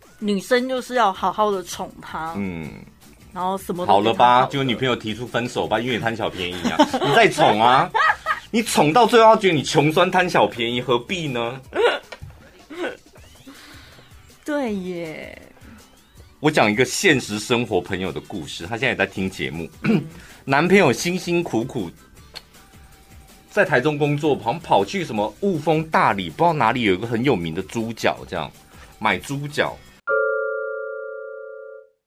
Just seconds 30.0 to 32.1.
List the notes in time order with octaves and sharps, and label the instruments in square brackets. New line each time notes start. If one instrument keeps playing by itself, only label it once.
[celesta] A4 C5 C#5 D6 F6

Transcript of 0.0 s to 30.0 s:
女生就是要好好的宠他，嗯，然后什么好了吧？就女朋友提出分手吧，因为贪小便宜啊！你再宠啊，你宠到最后，他觉得你穷酸贪小便宜，何必呢？对耶，我讲一个现实生活朋友的故事，他现在也在听节目，男朋友辛辛苦苦。在台中工作，好像跑去什么雾峰大里，不知道哪里有一个很有名的猪脚，这样买猪脚，